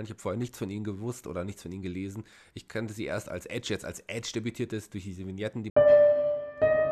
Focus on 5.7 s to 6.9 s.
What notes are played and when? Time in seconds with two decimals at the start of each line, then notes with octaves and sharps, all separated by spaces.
5.76 D5
6.62 D#5